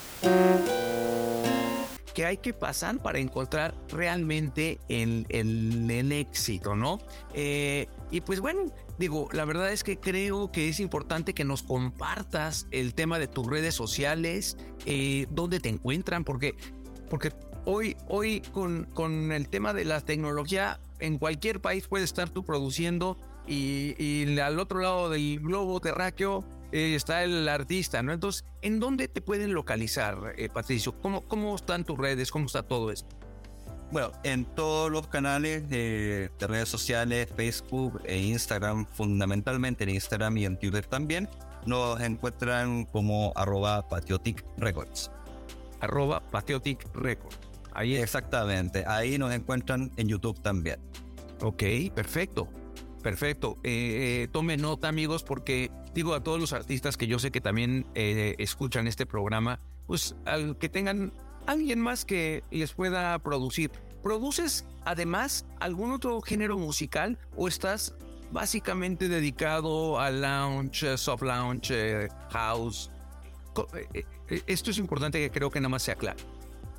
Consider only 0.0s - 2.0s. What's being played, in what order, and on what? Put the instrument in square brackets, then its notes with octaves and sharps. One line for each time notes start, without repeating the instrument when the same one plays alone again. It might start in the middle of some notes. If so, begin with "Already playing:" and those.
[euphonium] F#3 [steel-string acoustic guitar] D#4 F4
[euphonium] A#2 [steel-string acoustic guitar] B4 G5
[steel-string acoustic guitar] A#3 C4 C#4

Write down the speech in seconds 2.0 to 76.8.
que hay que pasar para encontrar realmente el, el, éxito, ¿no? Eh, y pues bueno, digo, la verdad es que creo que es importante que nos compartas el tema de tus redes sociales, eh, dónde te encuentran, porque, porque hoy, hoy con, con el tema de la tecnología, en cualquier país puede estar tú produciendo y, al otro lado del globo terráqueo eh, está el artista, ¿no? Entonces, ¿en dónde te pueden localizar, eh, Patricio? ¿Cómo, ¿Cómo están tus redes? ¿Cómo está todo esto? Bueno, en todos los canales de, redes sociales, Facebook e Instagram, fundamentalmente en Instagram y en Twitter también, nos encuentran como arroba Patriotic Records. Arroba Patriotic Records. Ahí Exactamente, ahí nos encuentran en YouTube también. Ok, perfecto. Perfecto. Eh, eh, tome nota, amigos, porque digo a todos los artistas que yo sé que también eh, escuchan este programa, pues al que tengan alguien más que les pueda producir. ¿Produces además algún otro género musical o estás básicamente dedicado al lounge, soft lounge, house? Esto es importante que creo que nada más sea claro.